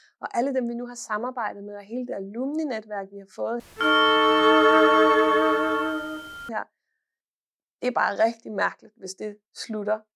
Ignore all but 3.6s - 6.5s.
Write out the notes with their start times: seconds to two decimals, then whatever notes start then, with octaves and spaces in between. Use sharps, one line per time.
3.81 D#4 A4 C#6 F6